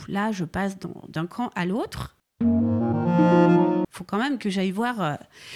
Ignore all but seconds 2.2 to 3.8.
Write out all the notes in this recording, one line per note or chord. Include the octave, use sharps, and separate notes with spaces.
F#2 A#3
G#2
A#2
D#3
F3
D#4
F4
F3
F#3